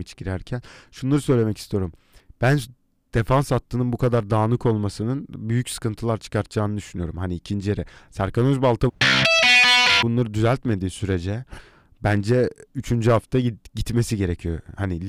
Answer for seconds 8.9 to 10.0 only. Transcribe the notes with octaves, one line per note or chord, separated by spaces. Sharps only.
C2
E5
B3
B3
B4 F5